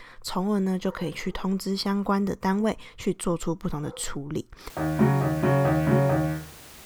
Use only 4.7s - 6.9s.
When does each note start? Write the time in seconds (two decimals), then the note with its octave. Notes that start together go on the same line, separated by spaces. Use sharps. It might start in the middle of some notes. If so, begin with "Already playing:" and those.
4.77 D#2
4.99 C#3 F#3
5.21 D#2
5.43 C#3 F#3
5.65 D#2
5.87 C#3 F#3
6.09 D#2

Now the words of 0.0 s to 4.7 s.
从而呢，就可以去通知相关的单位去做出不同的处理。